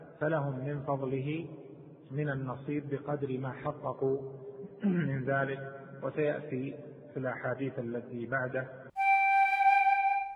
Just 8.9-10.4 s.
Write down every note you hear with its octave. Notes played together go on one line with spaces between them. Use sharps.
G5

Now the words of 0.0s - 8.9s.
فلهم من فضله من النصيب بقدر ما حققوا من ذلك. وسيأتي في الأحاديث التي بعده